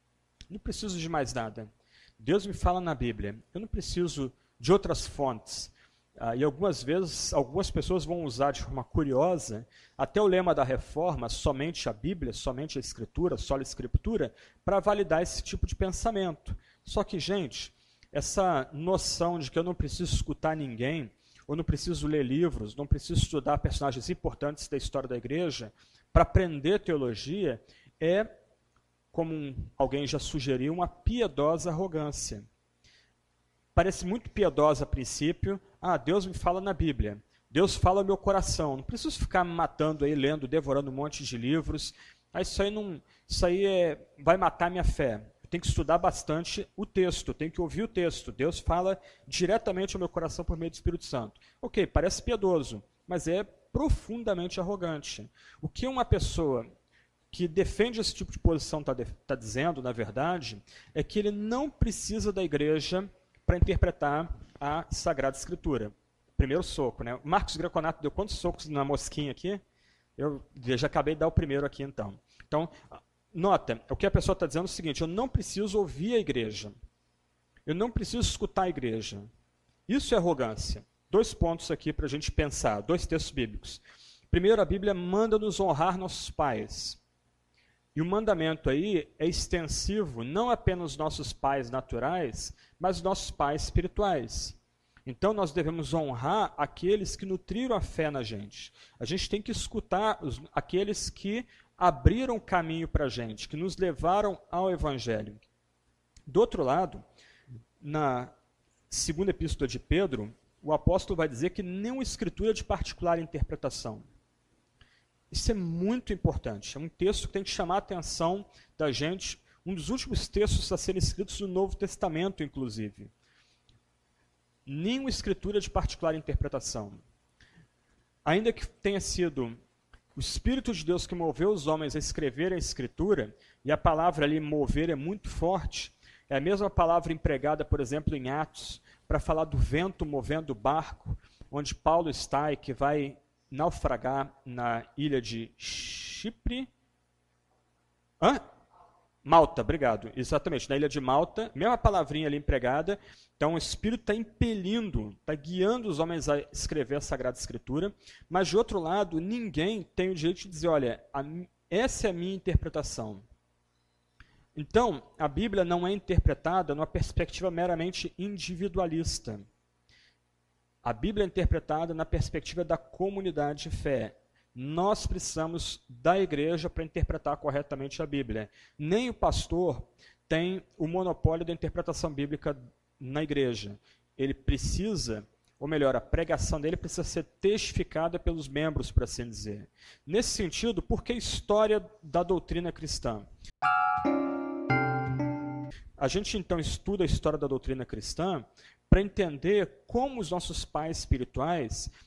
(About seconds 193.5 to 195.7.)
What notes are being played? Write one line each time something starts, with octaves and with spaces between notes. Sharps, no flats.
F#5 G#5 D6 E6 F6
C#4 D#4 F4 D5
C3 A4 G5 F6 C7
D4